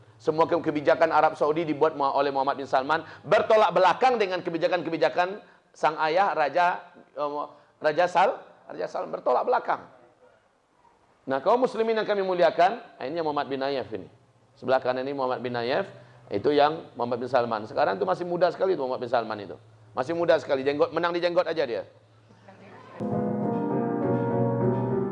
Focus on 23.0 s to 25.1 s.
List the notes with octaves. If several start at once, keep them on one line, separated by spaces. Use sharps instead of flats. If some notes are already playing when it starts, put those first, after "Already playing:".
Already playing: A#2 F3 G#3 B3
A#2 F3 G#3 B3
C3 F3 A#3 D4
C3 F3 A#3 D4
B2 F#3 A#3 C#4
B2 F#3 A#3 C#4
C2 B2 G3
B2 G3